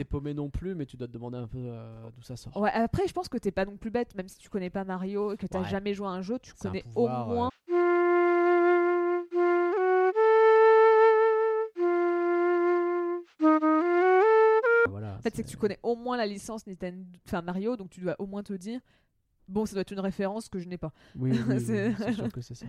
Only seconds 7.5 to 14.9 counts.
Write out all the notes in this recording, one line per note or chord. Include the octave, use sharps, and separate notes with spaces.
F4
F4
A4
F#4
A4
F4
D#4
D#4
F4
F#4
A4
C5
A#4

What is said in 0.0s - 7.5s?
t'es paumé non plus, mais tu dois te demander un peu euh, d'où ça sort. Ouais, après, je pense que t'es pas non plus bête, même si tu connais pas Mario et que t'as Ouais. jamais joué à un jeu, tu connais pouvoir, au moins.